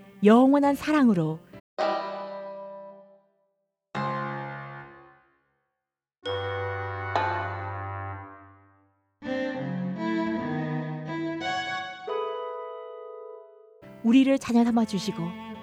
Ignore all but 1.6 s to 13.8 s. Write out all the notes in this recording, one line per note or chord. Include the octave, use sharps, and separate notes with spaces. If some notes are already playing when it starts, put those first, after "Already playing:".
E3 G3 E4 G4 D#5
C#2 C5 C6
G2 F#4 B4
F3
C4 D4
C#3 F#3
A3 E4
D#3 B3
E4
C#5 F#5
G#4 A4 B4 E5 B5 D#6